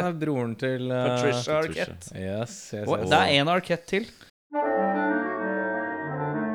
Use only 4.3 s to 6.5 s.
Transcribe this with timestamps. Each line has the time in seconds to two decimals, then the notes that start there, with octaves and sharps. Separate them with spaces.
4.53 D4
4.61 A2 C4
4.77 G3
4.93 A2 D4
5.08 A#3 D#4
5.23 A2 F#4
5.39 G3 D#4
5.55 A2
5.71 A#3
5.86 F#2
6.02 D3
6.09 C4
6.16 F#2 D4
6.32 A3 D#4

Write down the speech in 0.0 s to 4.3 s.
Ja, ja. broren til uh, Patricia Patricia. Yes, Yes, yes, Og det er en Arquette til.